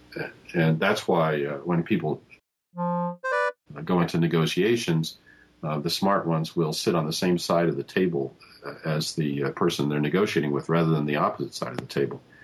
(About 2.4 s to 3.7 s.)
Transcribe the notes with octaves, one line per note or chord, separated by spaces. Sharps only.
F3
C5
B4 D5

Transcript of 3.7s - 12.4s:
go into negotiations, uh, the smart ones will sit on the same side of the table uh, as the person they're negotiating with, rather than the opposite side of the table.